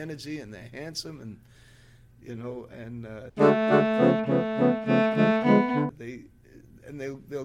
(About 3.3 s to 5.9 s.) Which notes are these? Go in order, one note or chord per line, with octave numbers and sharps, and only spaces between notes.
D3 G#3 A3 D4 F#4 A4
D3 G#3 D4 F#4 A4
C#3 F3 B3
C#3 F3 A3 B3
C#3 F3 B3
C#3 F3 A3 B3
D3 F3 G#3 A3
D3 F3 G#3 B3
D3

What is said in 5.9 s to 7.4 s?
they and they they'll